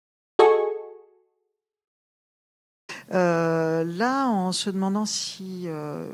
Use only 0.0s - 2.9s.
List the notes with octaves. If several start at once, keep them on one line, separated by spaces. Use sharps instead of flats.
F#4 G#4 A4 D#5 G#5 C#6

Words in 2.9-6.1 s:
Euh, là, en se demandant si euh,